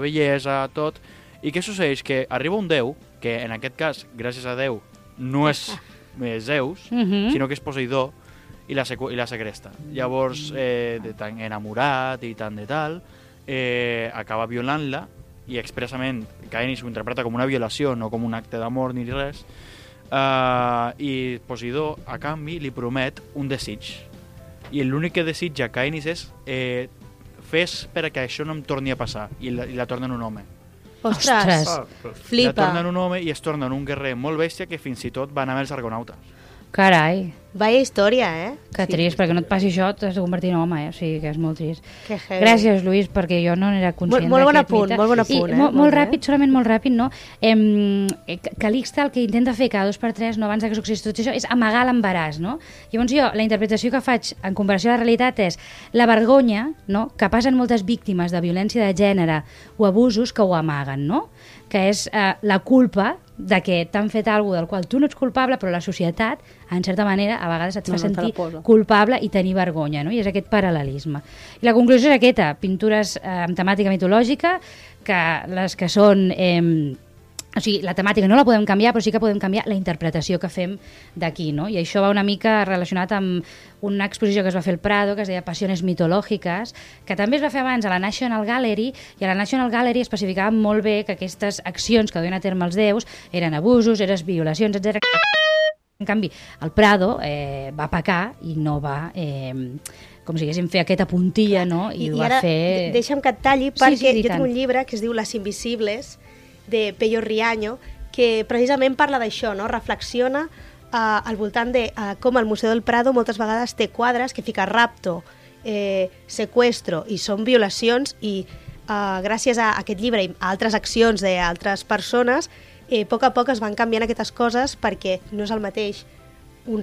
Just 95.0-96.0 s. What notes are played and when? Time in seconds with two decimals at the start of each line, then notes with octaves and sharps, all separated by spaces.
95.03 B4
95.14 E5
95.24 G#5
95.34 D#5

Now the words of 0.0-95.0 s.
bellesa, tot, i què succeeix? Que arriba un déu, que en aquest cas, gràcies a Déu, no és eh, Zeus, Mhm. sinó que és Poseidó, i la, i la segresta. Llavors, eh, de tan enamorat i tant de tal, eh, acaba violant-la, i expressament Caenis ho interpreta com una violació, no com un acte d'amor ni res, uh, i Poseidó, a canvi, li promet un desig. I l'únic que desitja Caenis és eh, fes perquè això no em torni a passar, i la, i la torna en un home. Ostres, Ostres. Ah, La flipa. torna en un home i es torna en un guerrer molt bèstia que fins i tot va anar amb els argonautes. Carai, Vaya història, eh? que trist, perquè no et passi això, t'has de convertir en home, eh? O sigui que és molt trist. Que heavy. Gràcies, Lluís, perquè jo no n'era conscient Molt- molt bon apunt, mite. molt bon apunt, I eh? molt, Molt ràpid, solament molt ràpid, no? Em, eh, Calixta el que intenta fer cada dos per tres, no, abans que succeeixi tot això, és amagar l'embaràs, no? Llavors jo, la interpretació que faig en comparació a la realitat és la vergonya, no?, que passen moltes víctimes de violència de gènere o abusos que ho amaguen, no? que és eh, la culpa de que t'han fet alguna del qual tu no ets culpable, però la societat, en certa manera, a vegades et fa No, no te la sentir culpable i tenir vergonya, no? i és aquest paral·lelisme. I la conclusió és aquesta, pintures eh, amb temàtica mitològica, que les que són... Eh, o sigui, la temàtica no la podem canviar, però sí que podem canviar la interpretació que fem d'aquí, no? I això va una mica relacionat amb una exposició que es va fer al Prado, que es deia Passiones mitològiques, que també es va fer abans a la National Gallery, i a la National Gallery especificava molt bé que aquestes accions que duien a terme els déus eren abusos, eren violacions, etc.